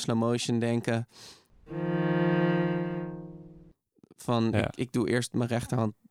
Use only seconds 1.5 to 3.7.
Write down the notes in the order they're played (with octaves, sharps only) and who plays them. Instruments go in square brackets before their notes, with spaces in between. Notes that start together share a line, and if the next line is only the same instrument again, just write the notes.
[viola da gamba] D#3 F3